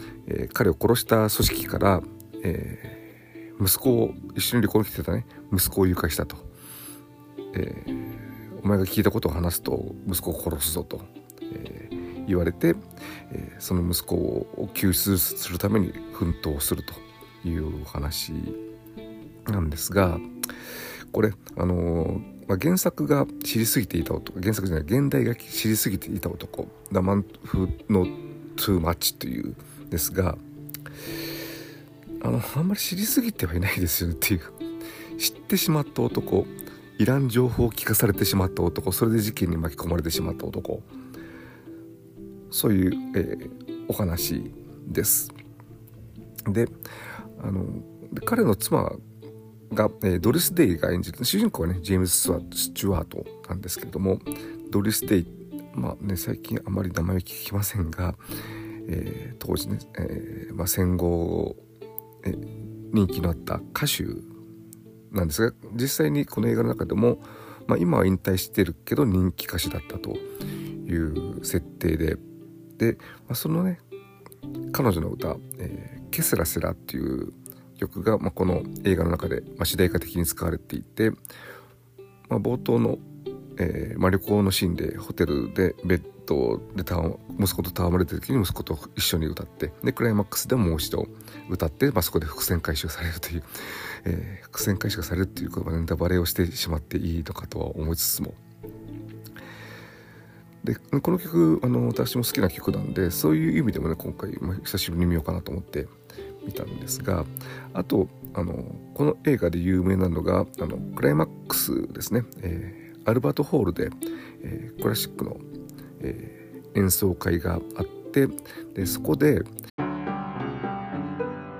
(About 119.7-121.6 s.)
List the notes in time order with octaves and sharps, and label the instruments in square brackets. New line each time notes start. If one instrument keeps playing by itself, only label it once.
[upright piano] D2 D3 F#3 F#4
G3 G4
C#2 B2
G3 G4
F#2 D3
B3 B4